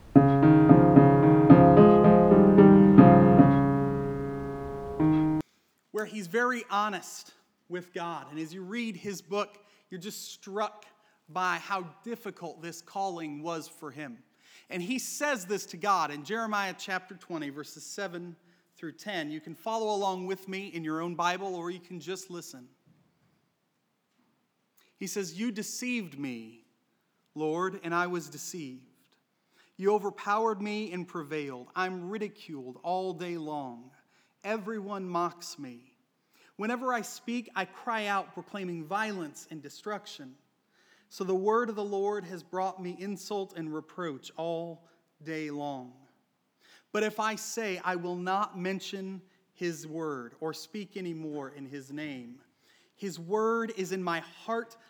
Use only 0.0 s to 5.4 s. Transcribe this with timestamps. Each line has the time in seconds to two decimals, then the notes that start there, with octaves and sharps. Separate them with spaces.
0.15 C#3
0.43 D#3
0.69 C#3 F3
0.96 C#3
1.23 D#3
1.50 C#3 F3
1.77 F3 G#3
2.04 F3 G#3
2.31 D#3 G3
2.57 D#3 G3
2.98 C#3 F3
3.39 C#3
5.00 D#3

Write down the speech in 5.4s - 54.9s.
where he's very honest with God. And as you read his book, you're just struck by how difficult this calling was for him. And he says this to God in Jeremiah chapter 20, verses 7 through 10. You can follow along with me in your own Bible, or you can just listen. He says, You deceived me, Lord, and I was deceived. You overpowered me and prevailed. I'm ridiculed all day long. Everyone mocks me. Whenever I speak, I cry out, proclaiming violence and destruction. So the word of the Lord has brought me insult and reproach all day long. But if I say, I will not mention his word or speak any more in his name, his word is in my heart